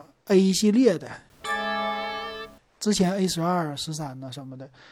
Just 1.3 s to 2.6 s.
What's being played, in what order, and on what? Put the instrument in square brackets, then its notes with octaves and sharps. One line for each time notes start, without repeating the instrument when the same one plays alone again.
[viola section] G#3 C#4 E5 [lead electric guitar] A4 [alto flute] G#5 [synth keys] D6 G#6 A6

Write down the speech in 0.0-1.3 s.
A 系列的，